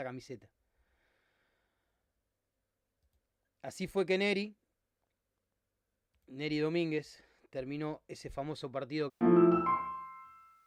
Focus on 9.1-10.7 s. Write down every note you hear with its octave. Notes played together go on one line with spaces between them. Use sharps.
F3 A3 E4
E6
E6
C6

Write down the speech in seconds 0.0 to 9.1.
camiseta. Así fue que Neri, Neri Domínguez, terminó ese famoso partido